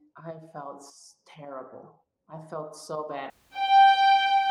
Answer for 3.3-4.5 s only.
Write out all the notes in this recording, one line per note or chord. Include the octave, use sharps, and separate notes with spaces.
G5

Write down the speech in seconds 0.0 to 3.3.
I felt terrible. I felt so bad.